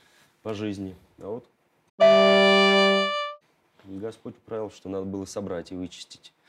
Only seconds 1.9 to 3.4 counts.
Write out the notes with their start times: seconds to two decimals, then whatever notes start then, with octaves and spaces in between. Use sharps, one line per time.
2.01 G3 D5 E5